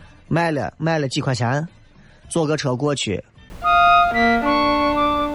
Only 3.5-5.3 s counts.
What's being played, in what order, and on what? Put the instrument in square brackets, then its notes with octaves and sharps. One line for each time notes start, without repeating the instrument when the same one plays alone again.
[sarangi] F5 [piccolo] D#6
[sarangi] A#3 [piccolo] B6
[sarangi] D4 [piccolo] C#6
[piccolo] D6